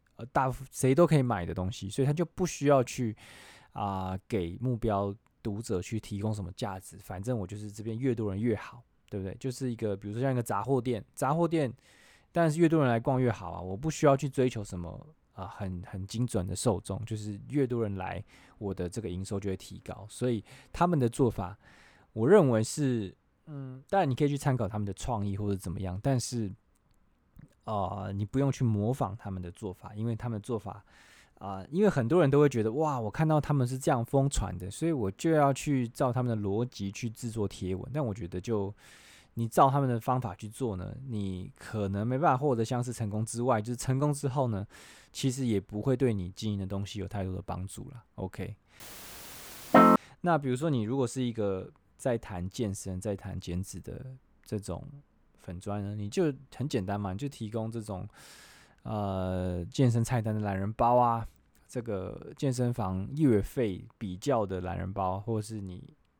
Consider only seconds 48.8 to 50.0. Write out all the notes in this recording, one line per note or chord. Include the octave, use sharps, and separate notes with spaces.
F3 A3 C4 D#4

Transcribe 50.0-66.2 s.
那比如说你如果是一个在谈健身、在谈减脂的这种粉专呢，你就很简单嘛，你就提供这种呃健身菜单的懒人包啊，这个健身房月费比较的懒人包，或者是你